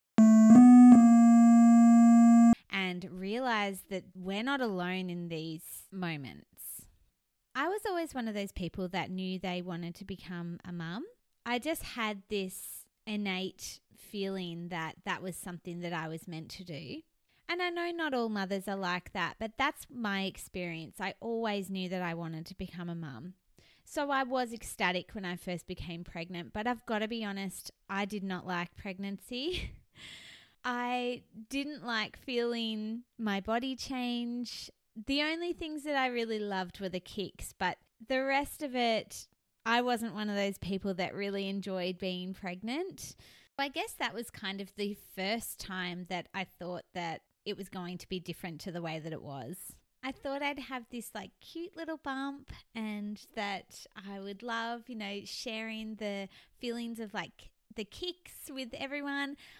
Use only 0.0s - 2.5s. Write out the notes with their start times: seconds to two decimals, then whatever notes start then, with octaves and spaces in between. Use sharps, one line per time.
0.18 A3
0.50 A#3
0.55 B3
0.92 A#3